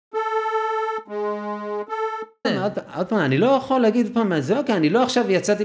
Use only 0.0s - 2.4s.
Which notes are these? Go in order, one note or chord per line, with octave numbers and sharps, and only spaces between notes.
A4
G#3
A4